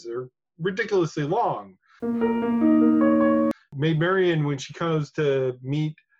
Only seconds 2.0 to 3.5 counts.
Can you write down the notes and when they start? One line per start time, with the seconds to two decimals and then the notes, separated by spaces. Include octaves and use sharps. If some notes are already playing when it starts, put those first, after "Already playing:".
2.02 A#3
2.21 A#4
2.42 A#3
2.61 D#4
2.81 A#3
3.01 C#5
3.21 C#5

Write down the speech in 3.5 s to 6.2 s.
Maid Marian, when she comes to meet